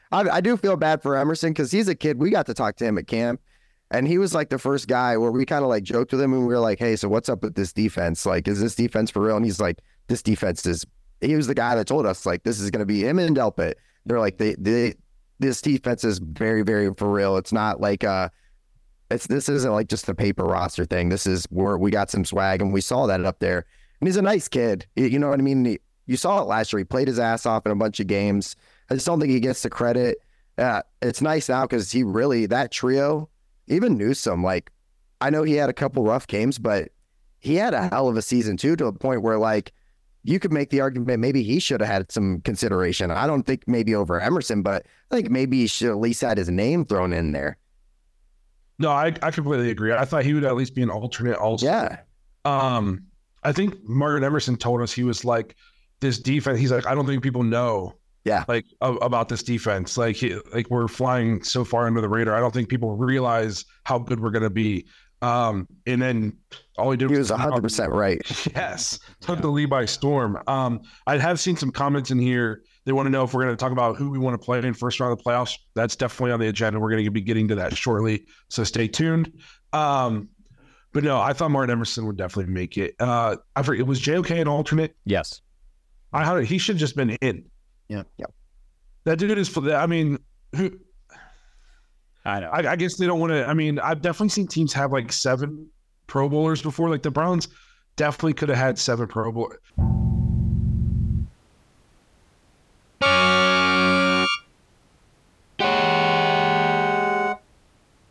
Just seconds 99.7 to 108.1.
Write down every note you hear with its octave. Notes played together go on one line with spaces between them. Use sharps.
E1 C2 A2 F3
F#3 C#4 C#6 D6 F6
G#3 G4 C#5 F#5